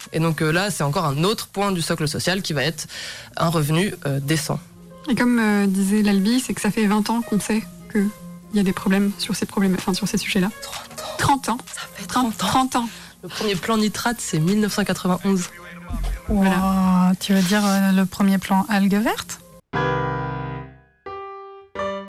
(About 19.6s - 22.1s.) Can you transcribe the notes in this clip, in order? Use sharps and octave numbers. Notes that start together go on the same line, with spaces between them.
C2 D#3 G4 B4 G#6
G4
G3 D5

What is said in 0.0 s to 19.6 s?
Et donc là c'est encore un autre point du socle social qui va être un revenu décent. Et comme euh, disait l'Albi, c'est que ça fait 20 ans qu'on sait qu'il y a des problèmes sur ces problèmes, enfin sur ces sujets-là. 30 ans. Ça fait 30, 30 ans. Le premier plan nitrate, c'est 1991. Ouah, tu veux dire euh, le premier plan algues vertes?